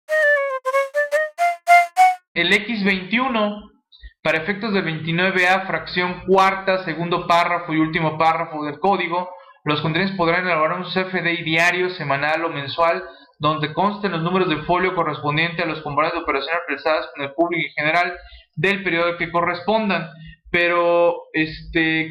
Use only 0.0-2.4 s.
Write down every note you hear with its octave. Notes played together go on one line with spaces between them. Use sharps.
D#5
D5
C#5
C5
C5
C#5
D5
D5
D#5
F5
F5
F#5